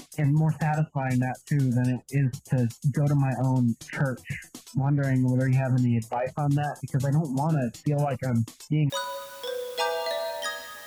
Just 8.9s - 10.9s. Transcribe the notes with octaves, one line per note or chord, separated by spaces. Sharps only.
C#5 B5 D#6 F#6
B4 C5
B4 E5 G#5 A#5 D6 G6
D5 E5
D#6 G#6 A#6 G7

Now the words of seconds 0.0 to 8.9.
and more satisfying that too than it is to go to my own church. Wondering whether you have any advice on that because I don't want to feel like I'm being